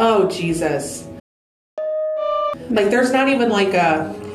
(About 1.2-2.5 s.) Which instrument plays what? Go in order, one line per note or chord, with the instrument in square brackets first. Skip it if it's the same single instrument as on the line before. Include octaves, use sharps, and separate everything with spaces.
[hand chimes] D#5
[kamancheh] D5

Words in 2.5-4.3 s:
Like, there's not even like a.